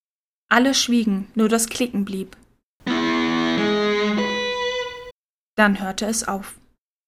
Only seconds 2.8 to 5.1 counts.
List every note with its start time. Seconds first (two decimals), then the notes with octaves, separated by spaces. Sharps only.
2.87 B3 E4
3.58 G#3
4.18 B4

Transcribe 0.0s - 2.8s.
Alle schwiegen, nur das Klicken blieb.